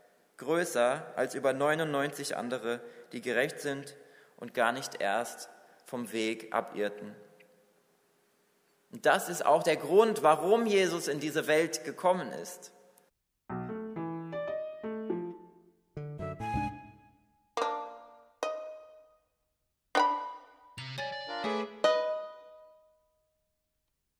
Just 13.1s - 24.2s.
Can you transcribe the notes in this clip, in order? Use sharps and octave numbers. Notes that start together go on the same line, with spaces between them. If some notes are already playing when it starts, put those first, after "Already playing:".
B1
A3
E3
D5
D#5
A3
F3
D3
F#2 D3 E5
A2 G#5
C2 G#2 D4
A#3 D4
D#5
D4 G5 B5
C3 A#5 F7
G3 C#5 D5 G#5 A6
D5
D4 F4 A#4
A3 G#4 B4 C#5 E5 D6
B4 D#5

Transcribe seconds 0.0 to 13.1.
größer als über 99 andere, die gerecht sind und gar nicht erst vom Weg abirrten. Und das ist auch der Grund, warum Jesus in diese Welt gekommen ist.